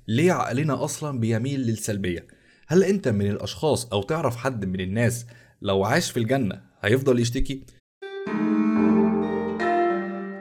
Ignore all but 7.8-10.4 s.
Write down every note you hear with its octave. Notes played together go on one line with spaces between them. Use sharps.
G4
G#3 A3 D#4
F1 G3
A#4
F4 E6 A6 A#6
G3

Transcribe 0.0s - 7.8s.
ليه عقلنا أصلا بيميل للسلبية؟ هل أنت من الأشخاص أو تعرف حد من الناس لو عاش في الجنة هيفضل يشتكي؟